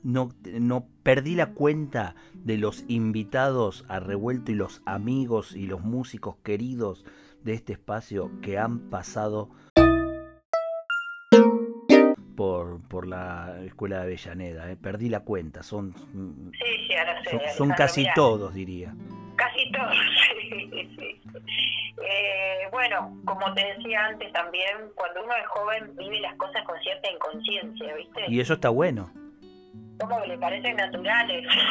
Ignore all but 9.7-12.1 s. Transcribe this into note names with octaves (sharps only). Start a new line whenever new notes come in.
B1 E4 D#5 D#6 A6
E5
F6
A3 A#3 C4 A#4
C4 D4 D#4 G4 A#4 D#5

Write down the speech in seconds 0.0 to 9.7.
No, no perdí la cuenta de los invitados a Revuelto y los amigos y los músicos queridos de este espacio que han pasado